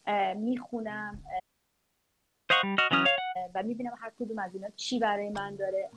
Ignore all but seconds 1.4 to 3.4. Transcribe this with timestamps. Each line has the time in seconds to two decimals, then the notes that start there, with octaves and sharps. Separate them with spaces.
2.50 C5 D#5 F5 F#5 C#6
2.63 G3
2.78 F#4 D#5 F6
2.91 E3 F#3 C#4 D#6 F6
3.05 C#5 F5
3.18 F#5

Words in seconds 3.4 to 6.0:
و می‌بینم هر کدوم از اینا چی برای من داره.